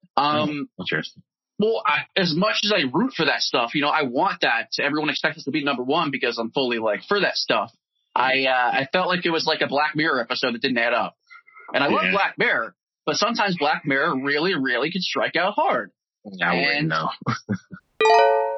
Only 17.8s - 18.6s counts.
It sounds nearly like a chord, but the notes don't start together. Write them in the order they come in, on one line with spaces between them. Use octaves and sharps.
A4 A5 F5 A#5 C#5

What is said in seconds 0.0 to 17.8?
Um, Interesting. well, I, as much as I root for that stuff, you know, I want that. Everyone expects us to be number one because I'm fully like for that stuff. I uh, I felt like it was like a Black Mirror episode that didn't add up, and I love Yeah. Black Mirror, but sometimes Black Mirror really, really can strike out hard. I wouldn't And- know.